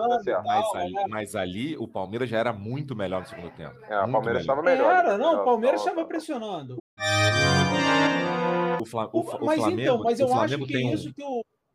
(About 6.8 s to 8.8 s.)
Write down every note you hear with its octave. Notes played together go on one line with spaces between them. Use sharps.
G#2 D#5 G5 D6 A6 A#6
F#2 C#3 B3 F4 D6 G6
D#3 C#4 D4 C5 D5 A#5
F3 B3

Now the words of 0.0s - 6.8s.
Tá certo. Mas ali, né? mas, ali, o Palmeiras já era muito melhor no segundo tempo. É, o Palmeiras estava melhor. Era, não, o Palmeiras estava pressionando.